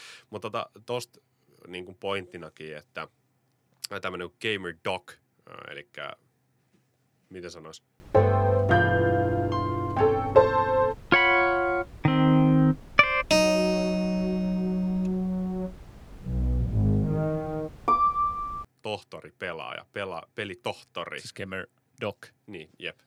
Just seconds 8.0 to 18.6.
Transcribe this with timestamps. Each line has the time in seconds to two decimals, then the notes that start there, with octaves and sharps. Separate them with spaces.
8.15 G2 A3 B3 A4 C5 G5
8.69 E1 D4 F4 F5 B5 G6
9.52 C6
9.96 C4 C#4 A4 G5
10.35 A4 C5 A5
11.12 F4 C#5 F#5 B5
12.05 D#3 C4
12.99 C5 D5
13.31 F#3 D#4
16.25 B1
16.71 G#1
17.11 D#3
17.88 D6